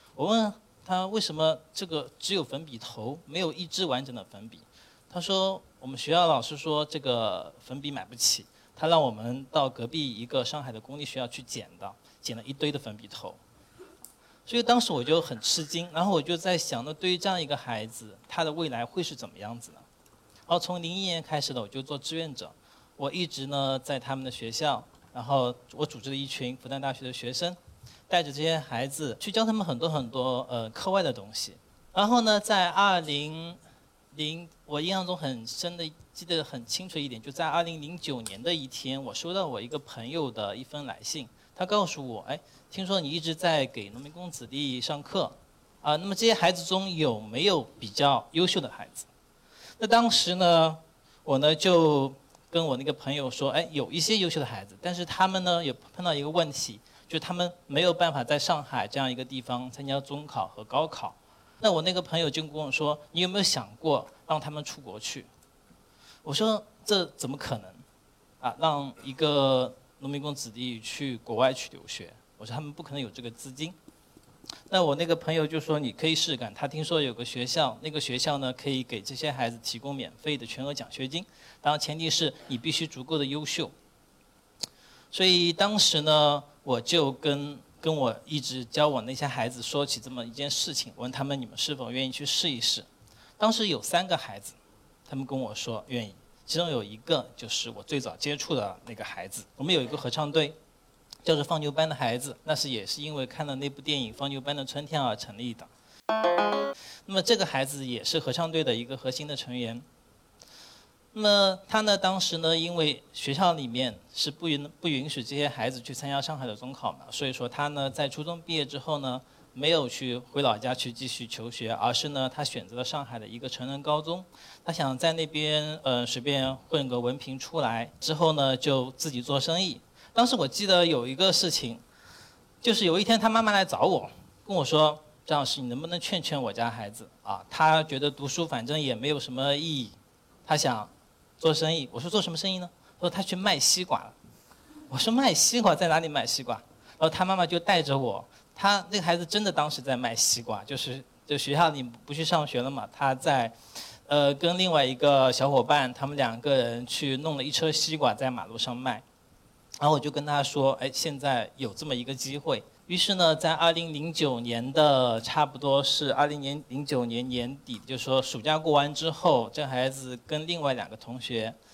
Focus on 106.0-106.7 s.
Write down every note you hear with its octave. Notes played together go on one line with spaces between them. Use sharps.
A3
F3
G#3
C#4